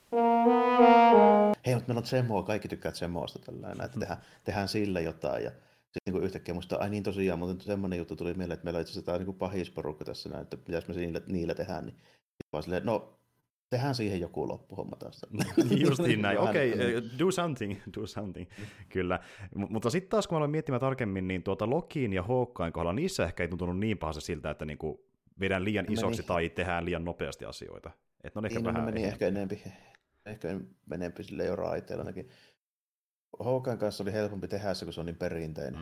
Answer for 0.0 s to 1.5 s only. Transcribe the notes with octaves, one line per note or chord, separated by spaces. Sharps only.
A#3
B3
A#3
G#3